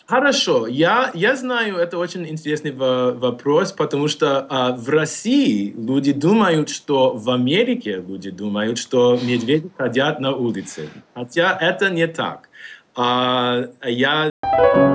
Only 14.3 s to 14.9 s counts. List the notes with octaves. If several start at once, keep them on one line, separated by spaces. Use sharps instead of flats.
G5
E5
B4
C#5
C#3 F#3 C#4 C#5